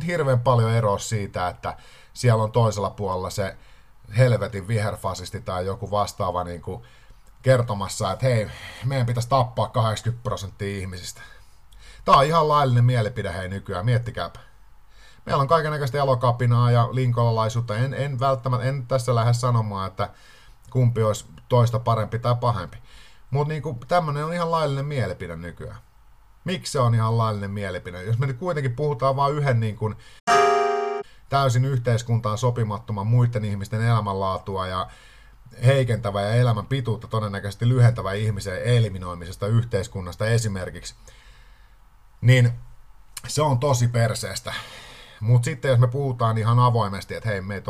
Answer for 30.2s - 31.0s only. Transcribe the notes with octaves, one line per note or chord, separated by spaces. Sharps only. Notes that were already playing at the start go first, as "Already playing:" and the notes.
A#3 C4 G4 G#4